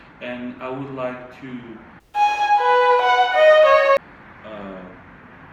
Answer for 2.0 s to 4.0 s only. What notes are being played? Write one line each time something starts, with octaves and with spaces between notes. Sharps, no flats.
G#5
B4
F#5
D#5
C#5